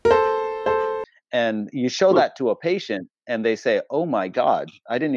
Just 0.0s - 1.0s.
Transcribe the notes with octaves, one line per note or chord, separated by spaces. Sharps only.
A#4
A4 C5
A4 C5